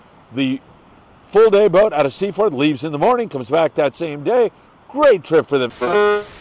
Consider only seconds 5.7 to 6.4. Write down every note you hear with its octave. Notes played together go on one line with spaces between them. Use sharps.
B2
F3
G#3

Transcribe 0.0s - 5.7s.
the full day boat out of Seaforth leaves in the morning, comes back that same day. Great trip for them.